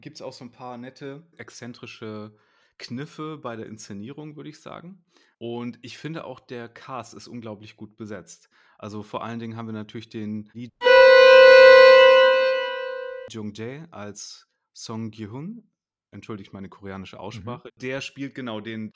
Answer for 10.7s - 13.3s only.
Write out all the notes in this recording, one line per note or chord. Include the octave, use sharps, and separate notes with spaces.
B4 C5